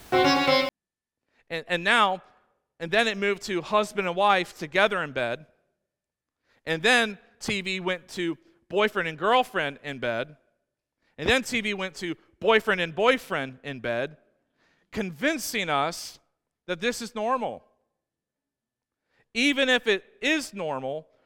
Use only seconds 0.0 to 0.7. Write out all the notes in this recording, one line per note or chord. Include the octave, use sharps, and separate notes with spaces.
C4 F#4
C#4
C#4
C4